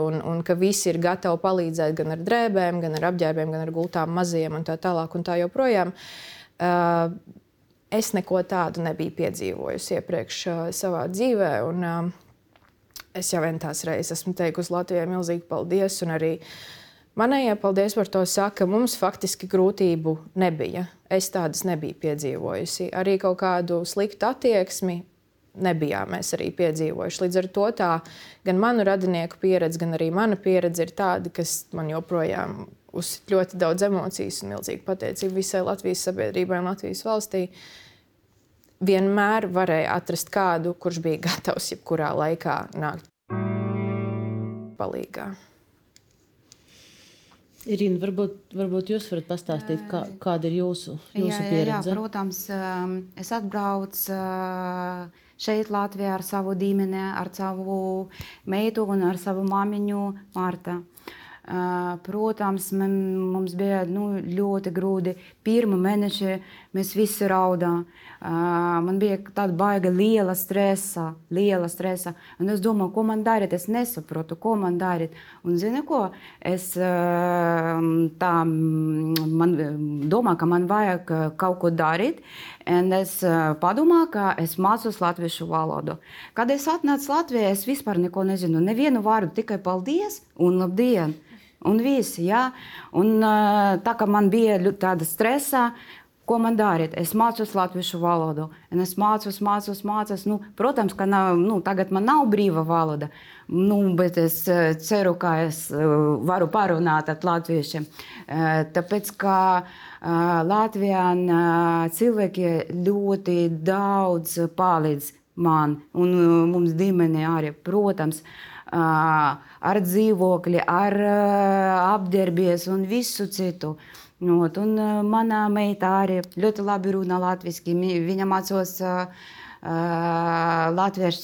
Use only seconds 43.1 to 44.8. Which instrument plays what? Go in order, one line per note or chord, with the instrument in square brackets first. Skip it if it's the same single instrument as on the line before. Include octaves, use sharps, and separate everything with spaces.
[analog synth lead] A2 [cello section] G3 [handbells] A3 F#4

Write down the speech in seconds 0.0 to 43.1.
un, un ka visi ir gatavi palīdzēt gan ar drēbēm, gan ar apģērbiem, gan ar gultām maziem un tā tālāk un tā joprojām. Uh, es neko tādu nebiju piedzīvojusi iepriekš uh, savā dzīvē. Un, uh, es jau vien tās reizes esmu teikusi Latvijai milzīgi paldies. Un arī manējai paldies par to saka, mums faktiski grūtību nebija. Es tādas nebiju piedzīvojusi. Arī kaut kādu sliktu attieksmi nebijām mēs arī piedzīvojuši. Līdz ar to tā gan manu radinieku pieredze, gan arī mana pieredze ir tāda, kas man joprojām uzsit ļoti daudz emocijas un milzīgu pateicību visai Latvijas sabiedrībai un Latvijas valstī. Vienmēr varēja atrast kādu, kurš bija gatavs jebkurā laikā nākt